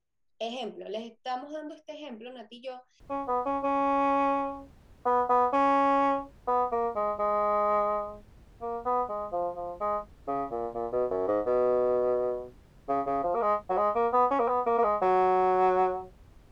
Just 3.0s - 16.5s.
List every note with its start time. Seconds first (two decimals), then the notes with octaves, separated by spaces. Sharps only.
3.10 C#4
3.28 B3
3.46 C#4
3.63 C#4
5.06 B3
5.29 B3
5.53 C#4
6.48 B3
6.72 A#3
6.96 G#3
7.19 G#3
8.62 A#3
8.85 B3
9.09 G#3
9.32 F3
9.56 F3
9.80 G#3
10.28 C#3
10.51 A#2
10.75 A#2
10.92 B2
11.11 F#2
11.28 G#2
11.46 B2
12.89 C#3
13.06 C#3
13.24 F3
13.35 A#3
13.42 G#3
13.70 F#3
13.77 G#3
13.95 A#3
14.13 B3
14.31 C#4
14.40 A#3
14.48 B3
14.66 A#3
14.78 A#3
14.84 G#3
15.02 F#3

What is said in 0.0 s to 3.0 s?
Ejemplo, les estamos dando este ejemplo, Nati y yo,